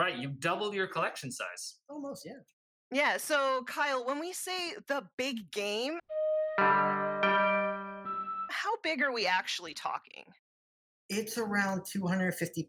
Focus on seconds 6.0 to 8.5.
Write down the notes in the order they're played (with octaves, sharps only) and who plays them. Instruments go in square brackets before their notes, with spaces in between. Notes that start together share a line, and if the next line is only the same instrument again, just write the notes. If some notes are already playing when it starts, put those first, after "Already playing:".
[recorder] D#5
[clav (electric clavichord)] D3 G3
G3 G5
[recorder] E6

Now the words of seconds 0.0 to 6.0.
right. You doubled your collection size. Almost, yeah. Yeah. So, Kyle, when we say the big game,